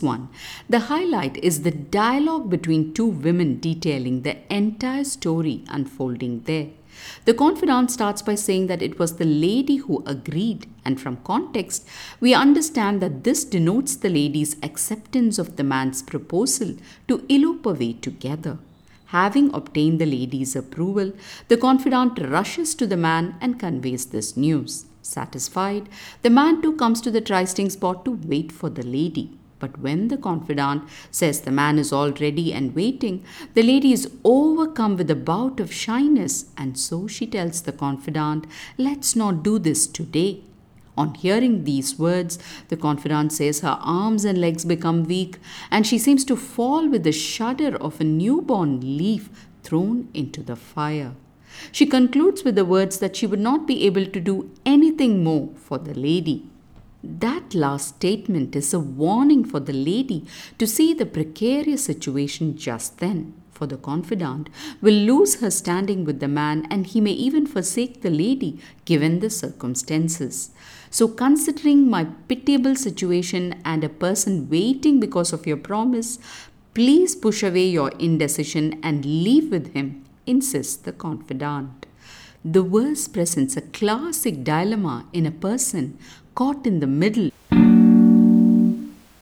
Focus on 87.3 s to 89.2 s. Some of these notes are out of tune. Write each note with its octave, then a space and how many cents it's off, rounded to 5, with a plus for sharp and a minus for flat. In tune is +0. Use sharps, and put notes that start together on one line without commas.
F#3 +20 A#3 -20 D4 +0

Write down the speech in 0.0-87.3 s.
one, the highlight is the dialogue between two women detailing the entire story unfolding there. The confidant starts by saying that it was the lady who agreed, and from context, we understand that this denotes the lady's acceptance of the man's proposal to elope away together. Having obtained the lady's approval, the confidant rushes to the man and conveys this news. Satisfied, the man too comes to the trysting spot to wait for the lady. But when the confidant says the man is all ready and waiting, the lady is overcome with a bout of shyness, and so she tells the confidant, Let's not do this today. On hearing these words, the confidant says her arms and legs become weak, and she seems to fall with the shudder of a newborn leaf thrown into the fire. She concludes with the words that she would not be able to do anything more for the lady. That last statement is a warning for the lady to see the precarious situation just then. For the confidant will lose her standing with the man and he may even forsake the lady given the circumstances. So, considering my pitiable situation and a person waiting because of your promise, please push away your indecision and leave with him, insists the confidant. The verse presents a classic dilemma in a person caught in the middle